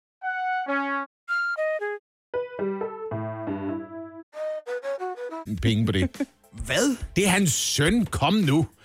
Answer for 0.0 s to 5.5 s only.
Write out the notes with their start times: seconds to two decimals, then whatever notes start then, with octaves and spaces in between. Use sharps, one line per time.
0.22 F#5
0.66 C#4
1.29 F6
1.57 D#5
1.80 G#4
2.34 B4
2.59 G3
2.81 A4
3.11 A2
3.47 G2
3.69 E4
4.34 D#5
4.66 B4
4.82 C#5
4.99 F#4
5.16 B4
5.30 E4